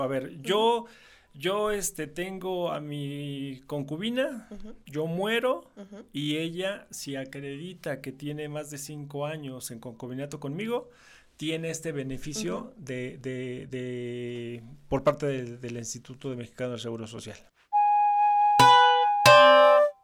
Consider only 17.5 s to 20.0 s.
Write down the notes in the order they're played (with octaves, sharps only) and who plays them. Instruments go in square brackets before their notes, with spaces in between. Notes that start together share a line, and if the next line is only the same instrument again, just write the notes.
[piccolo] G#5
[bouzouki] B4
[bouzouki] C4 [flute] D5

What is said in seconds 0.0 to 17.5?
A ver, yo, yo este, tengo a mi concubina, yo muero y ella, si acredita que tiene más de cinco años en concubinato conmigo, tiene este beneficio de, de, de, por parte del Instituto de Mexicano del Seguro Social,